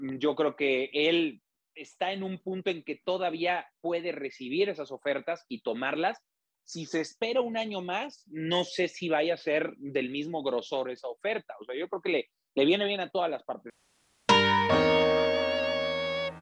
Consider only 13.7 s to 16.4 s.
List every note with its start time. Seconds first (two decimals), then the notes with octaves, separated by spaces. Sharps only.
14.29 G2 A#4 B5
14.70 E2 C4 D#4 C#5 D#5 C#6